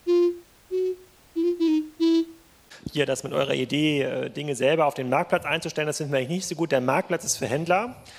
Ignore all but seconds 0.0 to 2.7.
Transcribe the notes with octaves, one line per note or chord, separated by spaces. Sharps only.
F4
F#4
E4
F4
E4
D#4
E4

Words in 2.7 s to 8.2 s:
hier das mit eurer Idee, äh, Dinge selber auf den Marktplatz einzustellen, das finden wir nicht so gut. Der Marktplatz ist für Händler,